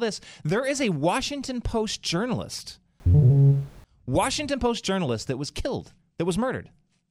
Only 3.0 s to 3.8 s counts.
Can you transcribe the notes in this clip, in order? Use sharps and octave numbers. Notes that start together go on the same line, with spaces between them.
F2
D3
B2
C#3